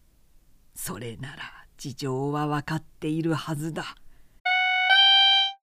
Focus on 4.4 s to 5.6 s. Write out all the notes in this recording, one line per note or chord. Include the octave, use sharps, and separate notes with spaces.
F#5
G5